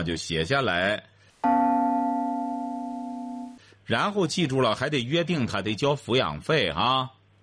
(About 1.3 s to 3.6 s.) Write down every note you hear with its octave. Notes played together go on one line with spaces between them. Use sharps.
B3 C#4 F5 A5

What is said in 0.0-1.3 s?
就写下来，